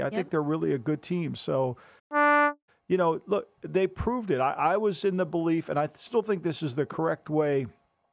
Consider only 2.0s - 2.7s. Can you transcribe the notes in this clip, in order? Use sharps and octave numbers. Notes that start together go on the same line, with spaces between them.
D4